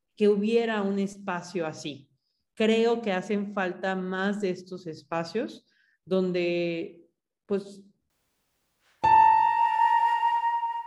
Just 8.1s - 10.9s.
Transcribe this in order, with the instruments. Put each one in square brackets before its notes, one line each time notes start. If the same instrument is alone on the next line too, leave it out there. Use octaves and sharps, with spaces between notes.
[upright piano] A5 [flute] A#5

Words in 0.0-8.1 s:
que hubiera un espacio así. Creo que hacen falta más de estos espacios donde pues